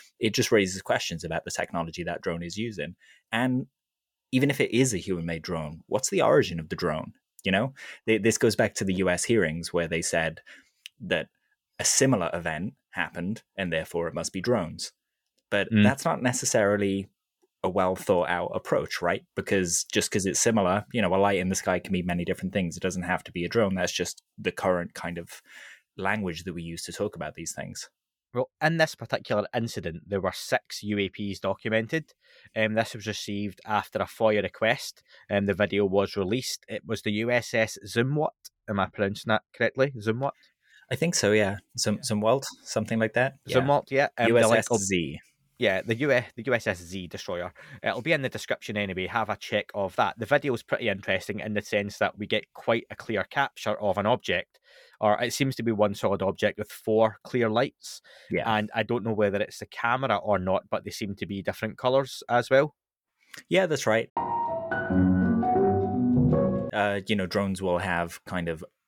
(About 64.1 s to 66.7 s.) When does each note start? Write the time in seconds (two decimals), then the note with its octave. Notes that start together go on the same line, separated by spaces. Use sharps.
64.17 A#5
64.48 E5
64.71 F#6
64.90 F#2
65.22 A#3
65.43 F#5
65.55 G2
65.93 B2
66.16 D#1
66.33 C#5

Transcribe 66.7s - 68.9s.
Uh, you know, drones will have kind of